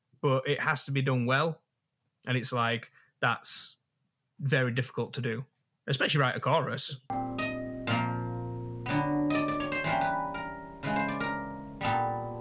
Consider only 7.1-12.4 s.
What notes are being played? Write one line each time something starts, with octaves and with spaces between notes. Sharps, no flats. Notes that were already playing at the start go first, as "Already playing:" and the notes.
Already playing: A#2 G3 C4 D5
D#5
A#2 F3 A#3
D3 F#3 B3
D5 D#5
D5
C#5
C5
E3 G3 A#3 C#4 C5
B4
A#4
C#3 E3 G#3 B4
C5
D5
A#4
A#2 G3 B3 A4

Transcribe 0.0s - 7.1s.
but it has to be done well, and it's like that's very difficult to do, especially write a chorus.